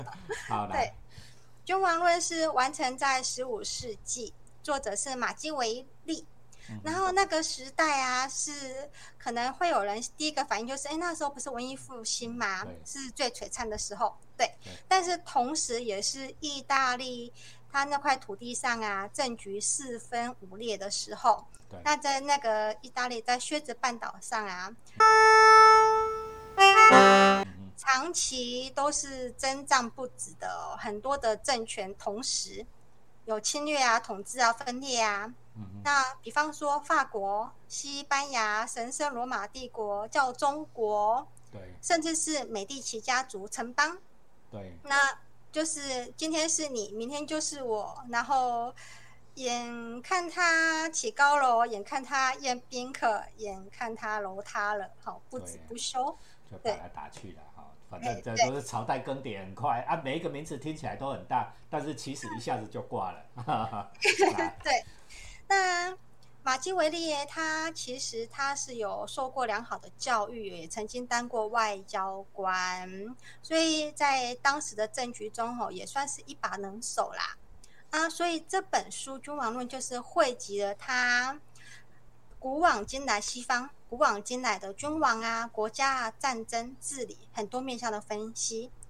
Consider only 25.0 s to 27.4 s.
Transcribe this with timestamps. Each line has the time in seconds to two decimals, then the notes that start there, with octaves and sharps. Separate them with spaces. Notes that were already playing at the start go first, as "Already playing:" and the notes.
Already playing: A4
26.59 G4
26.75 A4
26.91 C3 G3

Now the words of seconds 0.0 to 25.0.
好来。《君王论》是完成在十五世纪，作者是马基维利。然后那个时代啊，是可能会有人第一个反应就是：哎，那时候不是文艺复兴吗？是最璀璨的时候。对。但是同时也是意大利它那块土地上啊，政局四分五裂的时候。那在那个意大利，在靴子半岛上啊，